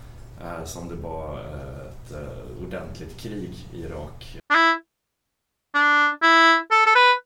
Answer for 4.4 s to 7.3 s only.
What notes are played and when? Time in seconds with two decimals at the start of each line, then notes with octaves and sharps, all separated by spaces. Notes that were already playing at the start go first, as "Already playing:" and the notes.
4.50 D4
4.54 E4
5.74 D4
6.22 E4
6.71 A4
6.86 A4
6.95 B4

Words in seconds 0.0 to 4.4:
eh, som det var eh, ett eh, ordentligt krig i Irak